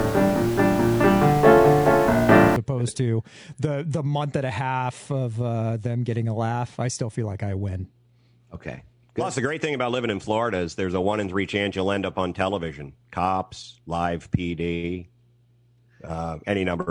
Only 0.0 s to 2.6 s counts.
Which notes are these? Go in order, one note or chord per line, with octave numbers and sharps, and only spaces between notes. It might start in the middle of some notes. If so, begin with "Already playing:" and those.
Already playing: A2 G3 D4
G3 D4
A#2
G3 D4
A#2
G3 D4
D3
A3 C#4 F4 A4
D3
A3 C#4 F4 A4
A#1
A2 G3 D4 F4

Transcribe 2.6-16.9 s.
opposed to the the month and a half of uh, them getting a laugh. I still feel like I win. Okay. Good. Plus, the great thing about living in Florida is there's a one in three chance you'll end up on television. Cops, live PD, uh, any number